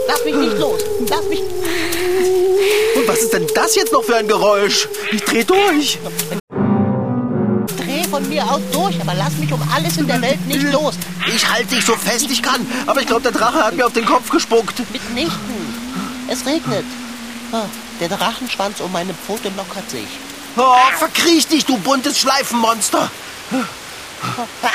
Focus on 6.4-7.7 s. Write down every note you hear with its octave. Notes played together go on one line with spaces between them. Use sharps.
G#1 G2 C3 G3 A#3
A#1 B3
G#1 F#2 A#2